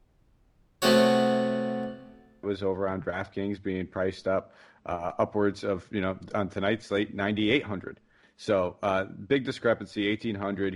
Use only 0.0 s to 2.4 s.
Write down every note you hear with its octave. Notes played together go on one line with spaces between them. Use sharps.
C3 A3 B3 F#4 C#5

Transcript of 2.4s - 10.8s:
was over on DraftKings being priced up uh, upwards of, you know, on tonight's slate, 9,800. So uh, big discrepancy, 1800.